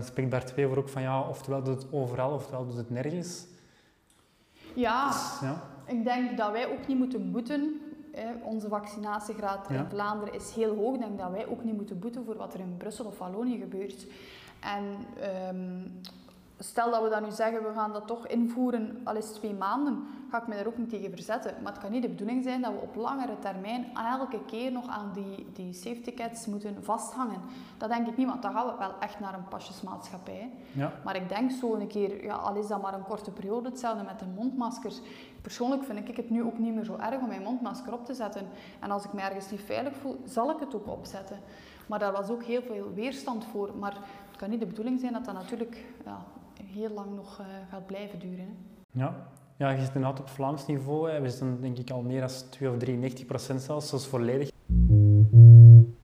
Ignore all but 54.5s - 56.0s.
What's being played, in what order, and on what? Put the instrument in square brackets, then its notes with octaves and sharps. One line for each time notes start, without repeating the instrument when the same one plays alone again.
[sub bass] A#1
G#2
A#2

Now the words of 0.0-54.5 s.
spreekt Bart Wever ook van ja, oftewel doet het overal, oftewel doet het nergens. Ja, dus, ja. ik denk dat wij ook niet moeten boeten. Hè. Onze vaccinatiegraad in Vlaanderen is heel hoog. Ik denk dat wij ook niet moeten boeten voor wat er in Brussel of Wallonië gebeurt. En um, stel dat we dan nu zeggen, we gaan dat toch invoeren al eens twee maanden, ga ik me daar ook niet tegen verzetten. Maar het kan niet de bedoeling zijn dat we op langere termijn elke keer nog aan die, die safe tickets moeten vasthangen. Dat denk ik niet, want dan gaan we wel echt naar een pasjesmaatschappij. Ja. Maar ik denk zo een keer, ja, al is dat maar een korte periode, hetzelfde met de mondmaskers. Persoonlijk vind ik het nu ook niet meer zo erg om mijn mondmasker op te zetten. En als ik me ergens niet veilig voel, zal ik het ook opzetten. Maar daar was ook heel veel weerstand voor. Maar het kan niet de bedoeling zijn dat dat natuurlijk ja, heel lang nog uh, gaat blijven duren. Ja. ja, je zit inderdaad op Vlaams niveau. We zitten denk ik al meer dan 2 of 93 procent zelfs, zelfs volledig